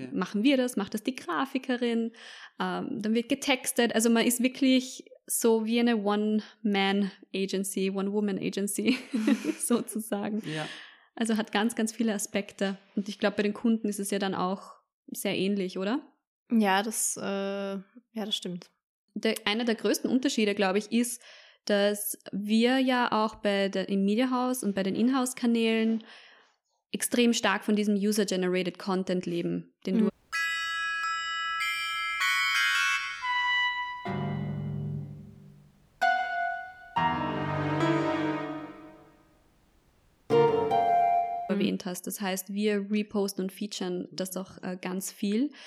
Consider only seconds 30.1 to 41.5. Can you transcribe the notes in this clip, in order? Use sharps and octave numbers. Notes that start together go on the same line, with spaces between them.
E6 G#6 B6 D#7
E6
C7 D7 G7
C#6 F#6 A#6 B6 C#7 G7
F6 G6 G#6 C7 D#7 F#7
F6 F#6 A#6 E7
B5
D2 G#2 C#3 G3 F#4 F5
F5 F#5 F#6
E2 G2 D3 D#4 A#5
E4
D3 F4 A#4
F#2 A4
F5 G5